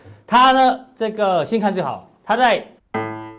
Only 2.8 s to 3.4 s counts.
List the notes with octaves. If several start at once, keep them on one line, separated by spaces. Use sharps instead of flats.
A2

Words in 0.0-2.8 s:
他呢，这个先看就好。他在